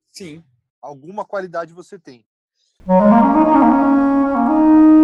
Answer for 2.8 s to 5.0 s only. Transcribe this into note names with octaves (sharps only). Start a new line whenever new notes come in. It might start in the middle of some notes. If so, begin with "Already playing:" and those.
F#3
G#3
A#3
C#4
D#4
D#4
C#4
A#3
C#4
C#4
A#3
D#4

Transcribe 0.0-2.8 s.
Sim. Alguma qualidade você tem.